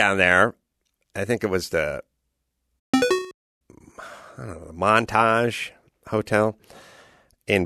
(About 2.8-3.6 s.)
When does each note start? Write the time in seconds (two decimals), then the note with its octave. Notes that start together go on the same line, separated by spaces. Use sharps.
2.94 C4
3.02 B4
3.11 F#4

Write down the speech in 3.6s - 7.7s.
I don't know the montage Hotel in